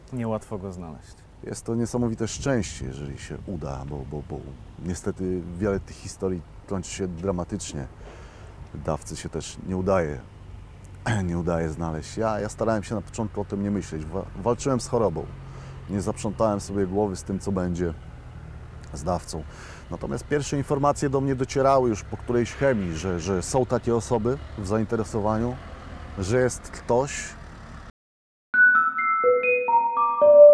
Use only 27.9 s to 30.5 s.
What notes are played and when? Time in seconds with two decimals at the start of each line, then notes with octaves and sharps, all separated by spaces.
28.54 F#6
28.75 E6
28.98 C7
29.24 B4
29.43 D#7
29.68 A#5
29.97 D6
30.22 D5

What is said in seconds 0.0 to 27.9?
Niełatwo go znaleźć. Jest to niesamowite szczęście, jeżeli się uda, bo, bo, bo niestety wiele tych historii kończy się dramatycznie. Dawcy się też nie udaje, nie udaje znaleźć. Ja, ja starałem się na początku o tym nie myśleć. Wa- Walczyłem z chorobą. Nie zaprzątałem sobie głowy z tym, co będzie z dawcą. Natomiast pierwsze informacje do mnie docierały już po którejś chemii, że, że są takie osoby w zainteresowaniu, że jest ktoś,